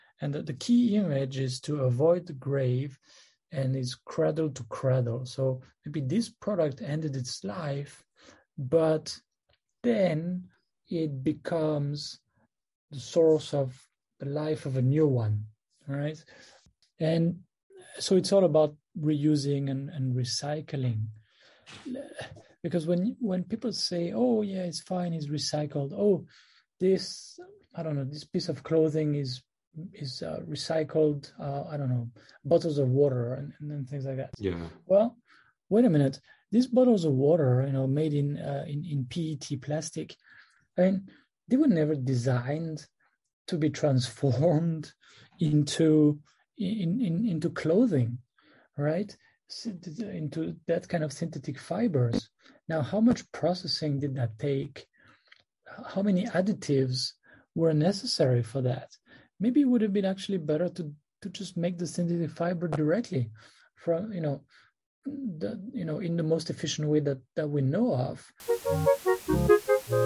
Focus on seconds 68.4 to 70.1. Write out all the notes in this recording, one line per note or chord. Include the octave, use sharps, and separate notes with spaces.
F#4 A#4
F#2 D#3 A#4 C#5
A#4 C#5
F#4 A#4
C#2 C#3 F3 D#4 F#4
F4 G#4
G#4 C5
A#2 G#4 C5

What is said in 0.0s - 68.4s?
and the, the key image is to avoid the grave and it's cradle to cradle. So maybe this product ended its life, but then it becomes the source of the life of a new one, right? And so it's all about reusing and, and recycling. Because when when people say, "Oh yeah, it's fine, it's recycled," oh, this I don't know, this piece of clothing is is uh, recycled uh, i don't know bottles of water and, and things like that. Yeah. Well wait a minute. These bottles of water you know made in uh, in, in pet plastic i mean they were never designed to be transformed into in, in into clothing right? Into that kind of synthetic fibers now how much processing did that take? How many additives were necessary for that? Maybe it would have been actually better to to just make the synthetic fiber directly from you know the you know in the most efficient way that that we know of